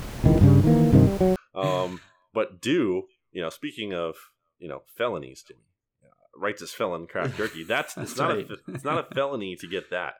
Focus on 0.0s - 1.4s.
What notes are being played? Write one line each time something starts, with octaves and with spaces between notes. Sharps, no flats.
E1 C#2 D#3 E3
G2 C#3 G3
D#3 E3 A#3
G2 C3 D#3 F3
G3
F#3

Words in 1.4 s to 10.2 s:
Um, but do you know? Speaking of you know felonies, Jimmy, righteous felon craft jerky. That's, it's not right. a, it's not a felony to get that.